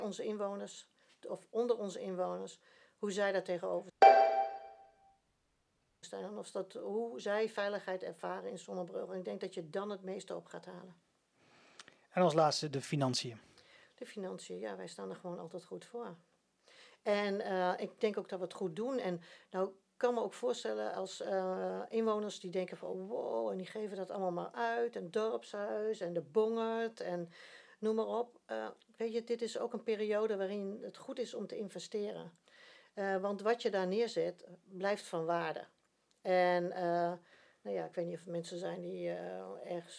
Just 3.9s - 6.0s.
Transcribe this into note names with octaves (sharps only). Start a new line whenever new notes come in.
E5 G5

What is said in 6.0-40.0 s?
staan. Of dat, hoe zij veiligheid ervaren in Zonnebreugel. En ik denk dat je dan het meeste op gaat halen. En als laatste de financiën. De financiën, ja, wij staan er gewoon altijd goed voor. En uh, ik denk ook dat we het goed doen. En nou, ik kan me ook voorstellen als uh, inwoners die denken van wow, en die geven dat allemaal maar uit. En dorpshuis en de bongert en noem maar op. Uh, weet je, dit is ook een periode waarin het goed is om te investeren. want wat je daar neerzet, blijft van waarde. En nou ja, ik weet niet of er mensen zijn die ergens